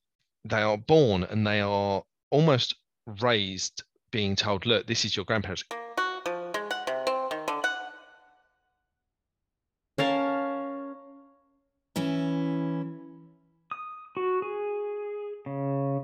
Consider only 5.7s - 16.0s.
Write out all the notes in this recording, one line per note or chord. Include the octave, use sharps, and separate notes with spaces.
A#3
F#4
F3
G#3
F#5
C3
C4
D#3
D3
F#5
C#4 A#4 F5 A5
E3 C#4 E4
D#6
F#4
G#4
C#3